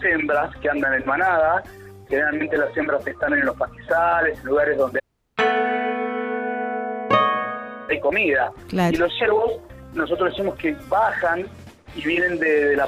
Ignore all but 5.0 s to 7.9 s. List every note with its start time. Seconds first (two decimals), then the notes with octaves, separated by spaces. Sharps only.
5.39 A3 B3 A4 F#5
7.10 C#5 D#5